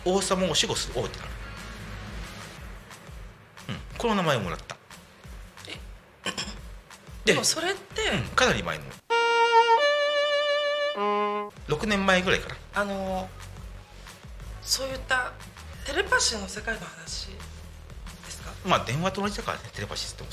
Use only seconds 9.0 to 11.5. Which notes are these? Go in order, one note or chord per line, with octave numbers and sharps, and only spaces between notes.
A#4
D5
G#3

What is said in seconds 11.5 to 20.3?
6年前ぐらいかな。あのそういったテレパシーの世界の話ですか？まあ電話と同じだからねテレパシーって。